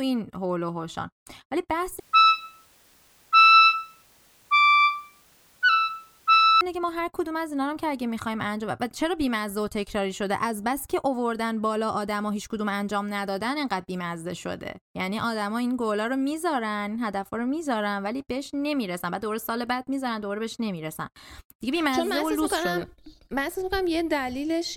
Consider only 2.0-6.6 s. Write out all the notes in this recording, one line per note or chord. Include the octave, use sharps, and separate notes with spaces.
E6
E6
D6
F#6
E6
E6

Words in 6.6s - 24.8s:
اینه که ما هر کدوم از اینا هم که اگه می‌خوایم انجام و چرا بیمزه و تکراری شده؟ از بس که اووردن بالا آدما هیچ کدوم انجام ندادن انقدر بیمزه شده. یعنی آدما این گولا رو می‌ذارن هدفا رو می‌ذارن ولی بهش نمی‌رسن. بعد دوره سال بعد می‌ذارن دوره بهش نمی‌رسن. دیگه بیمزه و لوس شده. من احساس یه دلیلش